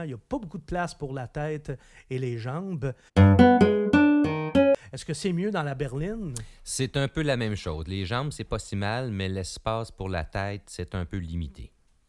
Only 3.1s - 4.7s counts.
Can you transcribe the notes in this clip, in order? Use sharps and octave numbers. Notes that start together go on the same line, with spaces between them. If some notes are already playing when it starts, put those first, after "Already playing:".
G2
B3
G#3
D4
D#3
C#4